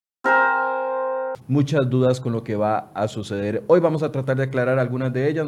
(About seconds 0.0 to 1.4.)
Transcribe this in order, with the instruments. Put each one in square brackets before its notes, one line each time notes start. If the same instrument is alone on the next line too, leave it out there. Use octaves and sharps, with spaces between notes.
[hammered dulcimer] C4 A#4 C5 G#5